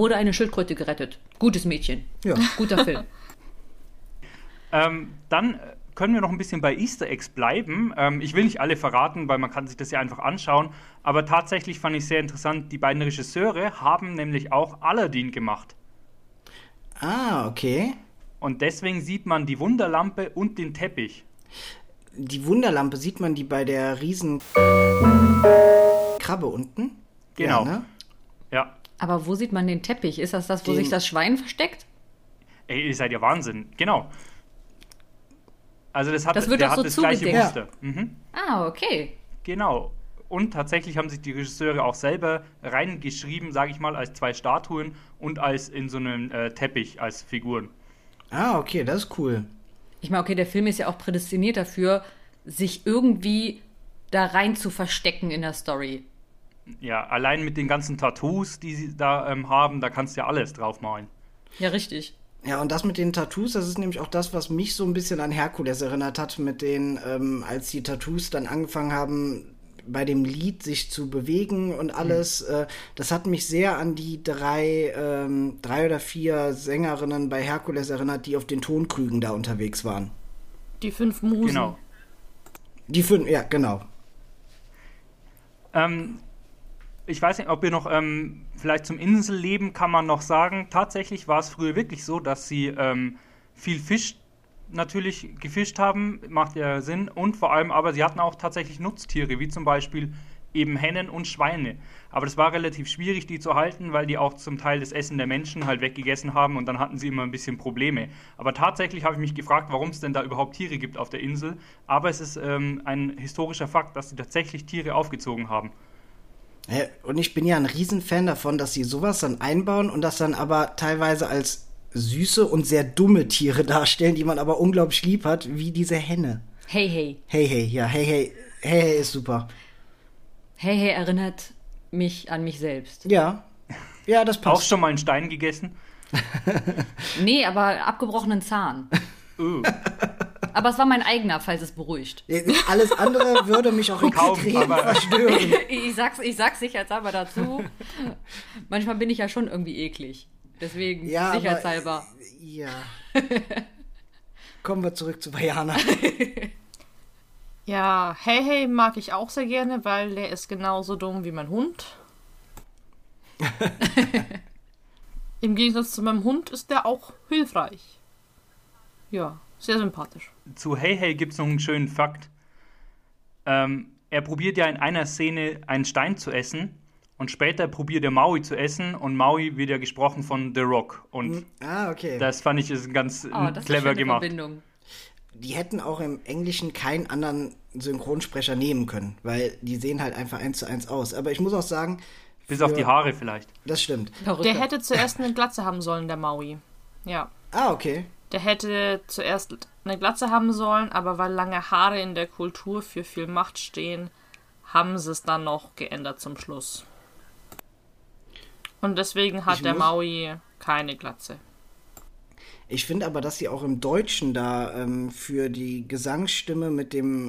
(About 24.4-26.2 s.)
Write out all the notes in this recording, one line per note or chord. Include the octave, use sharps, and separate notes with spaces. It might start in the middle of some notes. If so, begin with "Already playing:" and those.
F#2 F#3 B4 D5 D6 C#7
F2 C3 A3 A#3 B5 E6
G#4 D5 D#5 A#5